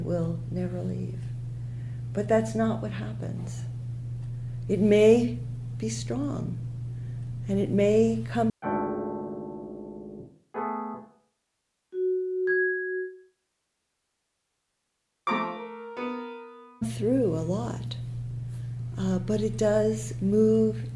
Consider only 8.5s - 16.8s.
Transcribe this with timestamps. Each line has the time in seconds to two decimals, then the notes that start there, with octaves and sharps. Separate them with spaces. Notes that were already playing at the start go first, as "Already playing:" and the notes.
8.62 G#1 C#2 D3 A3 F#5 G5
10.54 A3 B3 G#4
11.92 F#4
12.47 G#6
15.27 F3 A3 A#5 D6
15.57 A#4
15.97 B3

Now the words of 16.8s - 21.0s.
through a lot. Uh, but it does move,